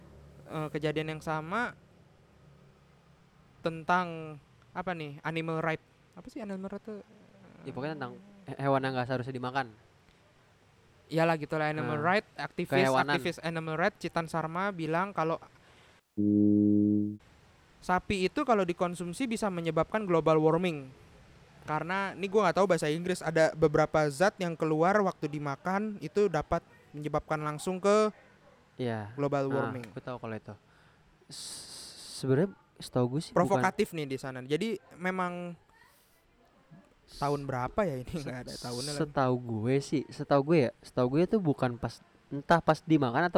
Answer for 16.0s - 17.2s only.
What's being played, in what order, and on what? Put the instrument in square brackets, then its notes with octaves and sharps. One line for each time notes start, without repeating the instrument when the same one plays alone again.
[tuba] G#2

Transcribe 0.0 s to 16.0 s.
eh, kejadian yang sama tentang apa nih animal right. Apa sih animal right tuh? Ya pokoknya tentang he- hewan yang nggak seharusnya dimakan. Iyalah gitu lah animal Nah, right. Aktivis kehewanan. aktivis animal right Citan Sarma bilang kalau